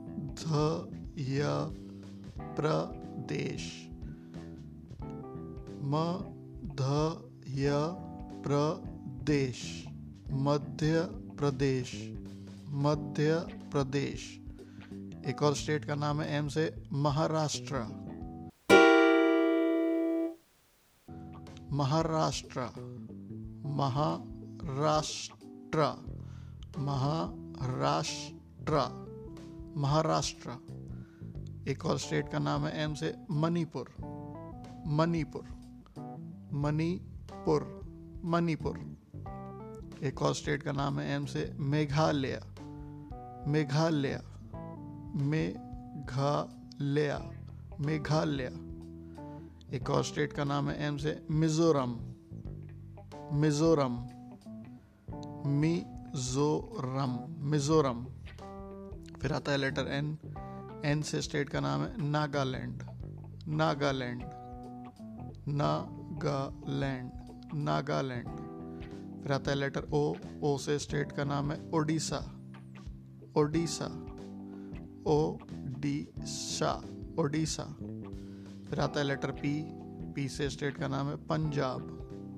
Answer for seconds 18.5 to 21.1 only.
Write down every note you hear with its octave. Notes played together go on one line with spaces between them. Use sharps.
E4 F#4 G4 A#4 D5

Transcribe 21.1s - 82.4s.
महाराष्ट्र। महाराष्ट्र। महाराष्ट्र। महाराष्ट्र। एक और स्टेट का नाम है एम से मणिपुर। मणिपुर। मणिपुर। मणिपुर। एक और स्टेट का नाम है एम से मेघालय। मेघालय। मेघालय। मेघालय। एक और स्टेट का नाम है एम से मिजोरम। मिजोरम। मिजोरम। मिजोरम। फिर आता है लेटर एन एन से स्टेट का नाम है, नागालैंड। नागालैंड। नागालैंड। नागालैंड। फिर आता है लेटर ओ ओ से स्टेट का नाम है ओडिशा ओडिशा ओडिशा ओडिशा फिर आता है लेटर पी पी से स्टेट का नाम है पंजाब